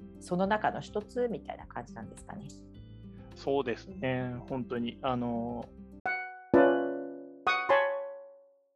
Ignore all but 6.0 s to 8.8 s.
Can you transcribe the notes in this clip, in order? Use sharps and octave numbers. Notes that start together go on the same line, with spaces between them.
F#5
C#4 F4 B4 D5 E5 A5
F#5 C#6 D#6
C#5 G#5 A5 B5 C6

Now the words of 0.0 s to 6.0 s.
その中の一つみたいな感じなんですかね。そうですね本当にあの